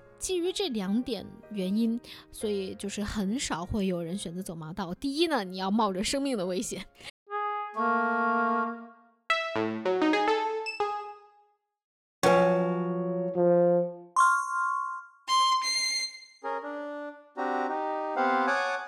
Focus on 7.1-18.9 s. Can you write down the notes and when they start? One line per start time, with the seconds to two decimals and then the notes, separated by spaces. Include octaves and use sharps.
7.29 G#4
7.75 A3 A#3
9.30 E5
9.56 A2
9.85 F#3
10.01 D#4
10.13 G#4
10.28 A4
10.66 E7
10.80 G#4
12.23 F3 F#3 C#4 B4 C#5 G#5
13.36 F3
14.16 C6 C#6 F6
15.28 C6
15.63 C7
16.44 C#4 G#4 A#4
16.63 D4
17.37 C4 D4 F#4 G4 A#5
17.69 D#4 G4
18.16 B3 C4 G4 C5 F5 F#5
18.47 C#5 F#5 G#5 A5 D6 D#6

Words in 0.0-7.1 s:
基于这两点原因，所以就是很少会有人选择走盲道。第一呢，你要冒着生命的危险；